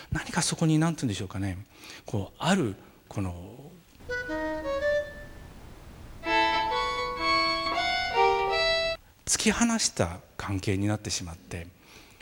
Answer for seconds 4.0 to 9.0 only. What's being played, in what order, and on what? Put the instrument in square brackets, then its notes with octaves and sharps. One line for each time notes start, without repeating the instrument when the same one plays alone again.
[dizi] B4
D#4
C#5
D5
[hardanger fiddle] E4 A4
B4 C#6
E4 C#6
F5 F#5
G4 A#4
E5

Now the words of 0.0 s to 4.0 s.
何かそこに何て言うんでしょうかね。こうあるこの